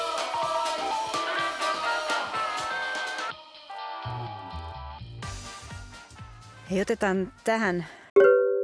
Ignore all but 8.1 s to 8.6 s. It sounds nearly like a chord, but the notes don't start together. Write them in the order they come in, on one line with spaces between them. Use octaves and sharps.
G4 C#5 B4